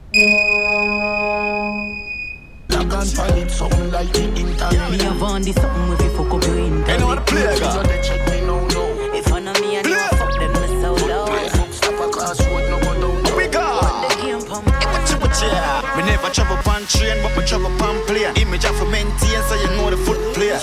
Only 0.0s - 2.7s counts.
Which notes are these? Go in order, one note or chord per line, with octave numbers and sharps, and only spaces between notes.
G#3 D#7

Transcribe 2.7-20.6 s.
Log on find it something like the internet. Me have on this something with you fuck up your internet. You know what the play, girl? You check me now, now. If I know me, I know fuck them me so low. Stop a class road, no go down. We go. The game pump. Yeah. Me never travel pan train, but me travel pan play. Image of a maintain, so you know the foot player.